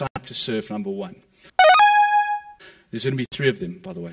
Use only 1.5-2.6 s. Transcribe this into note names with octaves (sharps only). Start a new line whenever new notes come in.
F#5
D#5
F#5
D#6
G#5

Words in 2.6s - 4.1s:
There's going to be three of them, by the way.